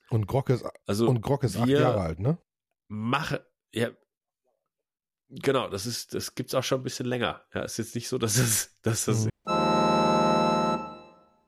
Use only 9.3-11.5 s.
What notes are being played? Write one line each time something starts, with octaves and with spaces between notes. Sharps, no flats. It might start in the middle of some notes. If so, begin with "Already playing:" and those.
D#2 F3 G#3 E6